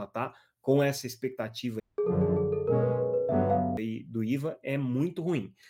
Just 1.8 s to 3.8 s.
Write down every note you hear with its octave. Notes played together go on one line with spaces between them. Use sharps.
G#4
F#2 D3 F3 A4
G#4
G#4
A4
B2 G#3 C#4 A#4
B4
B4
B4
G2 D3 F#3 B3 E5
F5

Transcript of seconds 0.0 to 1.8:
está, com essa expectativa